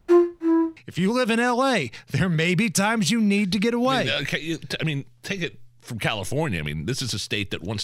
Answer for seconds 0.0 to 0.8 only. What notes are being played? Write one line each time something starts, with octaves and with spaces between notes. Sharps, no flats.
F4
E4